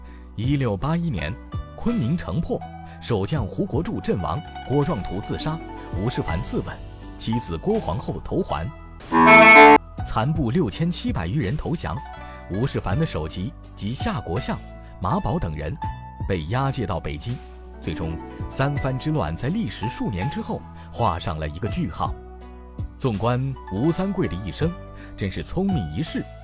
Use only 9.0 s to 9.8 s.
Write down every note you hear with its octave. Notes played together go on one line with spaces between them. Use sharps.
E2
A3
A3
D3